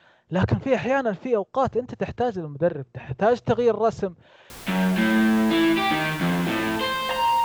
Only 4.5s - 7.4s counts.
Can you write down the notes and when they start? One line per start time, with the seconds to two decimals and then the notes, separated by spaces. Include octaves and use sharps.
4.68 F#2
4.97 A2
5.50 E3
5.77 G4
5.91 D#3
6.21 F2
6.47 A2
6.81 C5
7.10 A#5